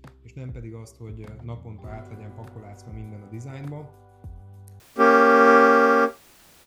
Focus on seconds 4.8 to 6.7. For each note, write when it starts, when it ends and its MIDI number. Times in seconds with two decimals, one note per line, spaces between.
4.98 6.04 58
4.98 6.04 61
4.98 6.04 67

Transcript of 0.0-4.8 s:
És nem pedig azt, hogy naponta át legyen pakolászva minden a dizájnba.